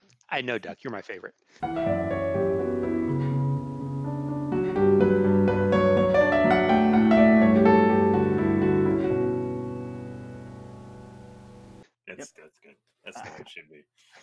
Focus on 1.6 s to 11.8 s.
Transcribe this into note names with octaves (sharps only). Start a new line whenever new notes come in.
E3 F#5
E5
F#2 D5
F#2 C#5
F#2 G4
B3 F#4
B3 E4
C#3
C#3
C#3
C#3
D4
D4
F#3 F#4
F#4
G2 G4
F#3 B4
G2
G2 B4
F#3 C#5
F#3 C#5
D5
D4
E5
F#3
F#5
A3 G5
A2 F#5
E5
A3 D5
G2 C#5
G4
F#3 A4
G2 G4
D3 F#4
G2 E4
D3 F#4
C#4 E4
F#4
B2